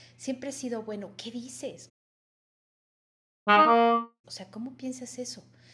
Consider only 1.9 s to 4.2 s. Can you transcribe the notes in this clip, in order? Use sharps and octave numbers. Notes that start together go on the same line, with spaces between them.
G#3
D#4
A#3